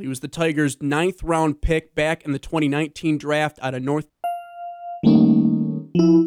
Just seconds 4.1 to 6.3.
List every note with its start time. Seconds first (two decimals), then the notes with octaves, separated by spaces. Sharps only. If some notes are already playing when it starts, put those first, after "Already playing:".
4.24 F5
5.03 D#3 G3 A3 A#3 C#4 D#4
5.95 F3 E4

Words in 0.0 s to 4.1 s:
He was the Tigers' ninth round pick back in the 2019 draft out of North